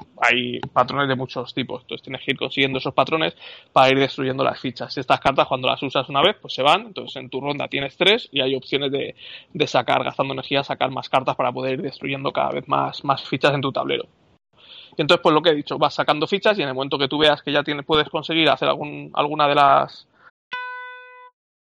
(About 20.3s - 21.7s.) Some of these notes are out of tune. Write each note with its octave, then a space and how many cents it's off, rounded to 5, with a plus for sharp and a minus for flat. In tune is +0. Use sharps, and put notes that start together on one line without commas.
B4 +20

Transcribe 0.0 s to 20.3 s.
hay patrones de muchos tipos. Entonces, tienes que ir consiguiendo esos patrones para ir destruyendo las fichas. Estas cartas, cuando las usas una vez, pues se van. Entonces, en tu ronda tienes tres y hay opciones de, de sacar, gastando energía, sacar más cartas para poder ir destruyendo cada vez más, más fichas en tu tablero. Y entonces, pues lo que he dicho, vas sacando fichas y en el momento que tú veas que ya tienes, puedes conseguir hacer algún, alguna de las